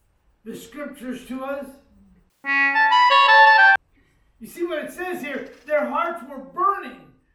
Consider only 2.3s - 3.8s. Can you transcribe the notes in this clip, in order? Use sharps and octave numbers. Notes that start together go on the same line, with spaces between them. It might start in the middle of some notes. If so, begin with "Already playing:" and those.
C#4
A5
B5
C#5
A5
A5
G5